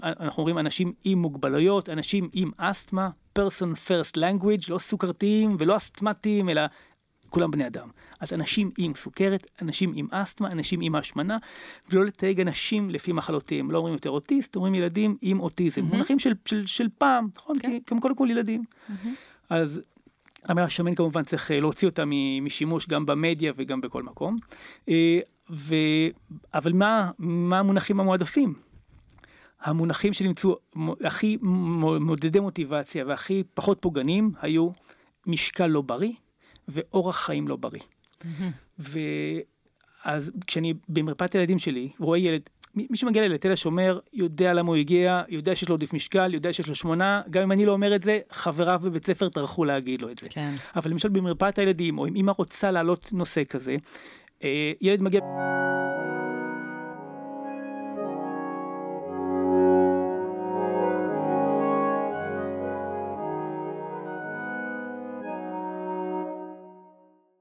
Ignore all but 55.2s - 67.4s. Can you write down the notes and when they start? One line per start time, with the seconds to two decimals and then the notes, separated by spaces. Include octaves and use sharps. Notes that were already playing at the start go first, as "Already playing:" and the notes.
Already playing: C#3 F#3 C#4
55.36 F#5
55.89 D#3 F#3 B3 D#4
56.92 G#2 G#3 C#4
57.44 G#5
57.95 D#3 F#3 C#4 D#5
58.22 C#5
58.99 F#2 F#3 C#4 G#4
59.25 G#4
59.51 F#4
60.03 G#2 F#3 D#4
60.55 G#4
60.80 B4
61.06 D#3 G#3 C#4 G#4
61.23 F#4
61.41 G#4
61.58 C#5
62.10 F#2 C#3 G#3 C#4 F#5
62.36 D#5
62.61 B4
62.87 G#4
63.13 D#3 F#3 D#4 G#4
63.65 G#4
63.78 G#4
63.91 B4
64.04 F#5
64.17 G#2 G#3 B3
65.21 F#3 D#4 G#5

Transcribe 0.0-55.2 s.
אנחנו אומרים אנשים עם מוגבלויות, אנשים עם אסתמה, person first language, לא סוכרתיים ולא אסתמטיים, אלא כולם בני אדם. אז אנשים עם סוכרת, אנשים עם אסתמה, אנשים עם השמנה, ולא לתייג אנשים לפי מחלותיהם. לא אומרים יותר אוטיסט, אומרים ילדים עם אוטיזם. Mm-hmm. מונחים של, של, של פעם, נכון? Okay. כן. כי הם קודם כל ילדים. Mm-hmm. אז המילה שמן כמובן צריך אה, להוציא אותה משימוש גם במדיה וגם בכל מקום. ו... אבל מה, מה המונחים המועדפים? המונחים שנמצאו הכי מודדי מוטיבציה והכי פחות פוגענים היו משקל לא בריא ואורח חיים לא בריא. ואז כשאני במרפאת הילדים שלי רואה ילד מי שמגיע לתל השומר יודע למה הוא הגיע, יודע שיש לו עודף משקל, יודע שיש לו שמונה, גם אם אני לא אומר את זה, חבריו בבית ספר טרחו להגיד לו את זה. כן. אבל למשל במרפאת הילדים, או אם אמא רוצה להעלות נושא כזה, ילד מגיע